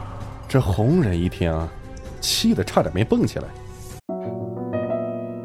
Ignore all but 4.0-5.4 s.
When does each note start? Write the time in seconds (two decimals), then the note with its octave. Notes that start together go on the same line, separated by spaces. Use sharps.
4.09 F#3 E5
4.25 A#2
4.41 A#2
4.57 B3
4.73 A#2 D#5
4.83 D#5
4.89 B3 E5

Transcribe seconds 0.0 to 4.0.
这红人一听，气得差点没蹦起来。